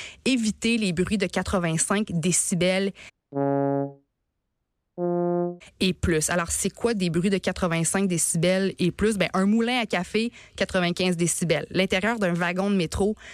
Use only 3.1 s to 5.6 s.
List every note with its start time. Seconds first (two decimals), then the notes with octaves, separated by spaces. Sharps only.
3.34 C#3
4.98 F3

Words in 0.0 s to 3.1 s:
éviter les bruits de 85 décibels